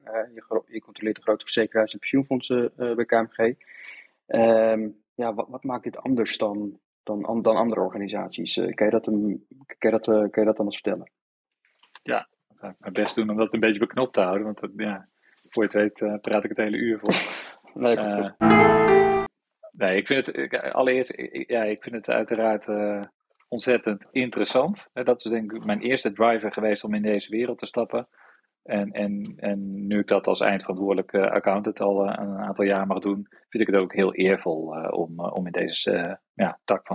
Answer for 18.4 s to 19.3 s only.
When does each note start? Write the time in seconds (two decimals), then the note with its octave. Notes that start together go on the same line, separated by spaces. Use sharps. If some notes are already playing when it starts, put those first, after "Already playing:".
Already playing: B1 A2 E3
18.50 G#4
18.59 A4
18.88 G4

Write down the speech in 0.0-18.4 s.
Je, je, controleert de grote verzekeraars en pensioenfondsen bij KMG. Ehm, ja, wat, wat, maakt dit anders dan, dan, dan andere organisaties? kan, je dat een, kan, je dat, kan je dat anders vertellen? Ja, ik ga mijn best doen om dat een beetje beknopt te houden. Want ja, voor je het weet praat ik het hele uur vol. nee,